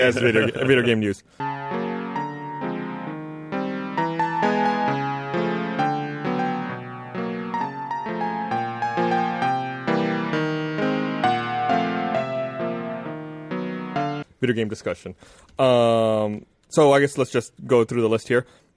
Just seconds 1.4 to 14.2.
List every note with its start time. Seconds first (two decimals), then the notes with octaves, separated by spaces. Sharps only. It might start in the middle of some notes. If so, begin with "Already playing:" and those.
Already playing: C#3 A5
1.71 F#3 A#3
2.16 D3 A#5
2.61 F3 G#3 C4
3.07 D#3
3.52 G3 C4
3.97 E3 A#5
4.19 A5
4.42 G#3 B3 G#5
4.65 G#5
4.88 C#3
5.34 F3 A3
5.79 D3 G5
6.24 F#3 B3
6.39 G5
6.69 B2
7.14 F#3 A#3
7.54 A#5
7.60 C#3 A5
7.91 A#5
8.06 F3 A3
8.21 G#5
8.51 A#2 G5
8.82 G#5
8.97 F3 A#3
9.11 G5
9.42 C3 G5
9.87 E3 G3 A#3
10.33 D#3
10.78 G#3 C4
11.24 A#2 F#5
11.69 F3 A3 C4 F5
12.15 C3 E5
12.60 F3 A#3
13.05 D#3
13.51 F#3 B3
13.96 D3 F5